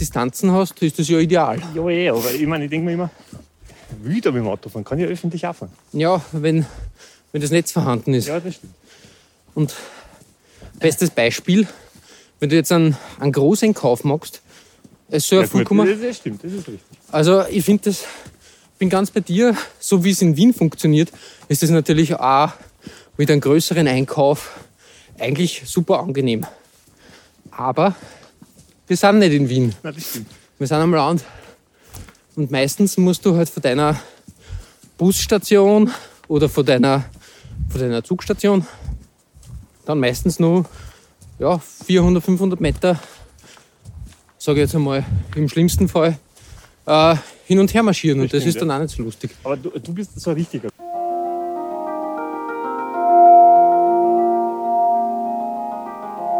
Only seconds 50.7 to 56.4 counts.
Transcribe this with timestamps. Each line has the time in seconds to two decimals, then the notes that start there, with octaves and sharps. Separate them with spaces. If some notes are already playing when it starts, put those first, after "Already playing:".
50.79 F4
50.94 G3
51.10 C4
51.24 G3
51.40 G4
51.56 D#4
51.71 G#3
51.86 G4
52.02 G4
52.17 A#4
52.33 G4
52.48 A#4
52.64 C4
52.78 A#4
52.94 F4
53.09 F4
53.25 A#4
53.40 F3
53.56 F3
53.72 A#4
53.87 A#3
54.02 G3
54.17 G4
54.32 G4
54.48 A#3
54.64 A#3
54.78 A#3
54.94 G4
55.10 G#3
55.25 G#3
55.40 G#3
55.56 G#3
55.71 G#3
55.86 G4
56.02 G#3
56.17 F3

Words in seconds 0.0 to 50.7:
Distanzen hast, ist das ja ideal. Ja, eh, aber ich meine, ich denke mir immer, wieder mit dem Auto fahren, kann ich öffentlich auch fahren. Ja, wenn, wenn das Netz vorhanden ist. Ja, das stimmt. Und bestes Beispiel, wenn du jetzt einen, einen Großeinkauf machst, es soll ja, Ja, vollkommen, das, das stimmt, das ist richtig. Also ich finde das, bin ganz bei dir, so wie es in Wien funktioniert, ist es natürlich auch mit einem größeren Einkauf eigentlich super angenehm. Aber wir sind nicht in Wien, Nein, das stimmt. wir sind am Land. Und meistens musst du halt von deiner Busstation oder von deiner, von deiner Zugstation dann meistens nur ja, 400, 500 Meter, sage ich jetzt einmal, im schlimmsten Fall, äh, hin und her marschieren. Und das stimmt, ist dann auch nicht so lustig. Aber du, du bist so ein richtiger